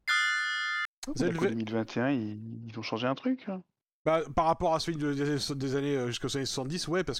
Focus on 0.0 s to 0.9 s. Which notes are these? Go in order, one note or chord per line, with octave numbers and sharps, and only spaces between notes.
D#6 F6 F#6 A6 C7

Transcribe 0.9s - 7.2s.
Zelve- Monaco 2021, ils, ils ont changé un truc. hein. Bah, par rapport à celui de- des, des années euh, jusqu'aux années 70, ouais, parce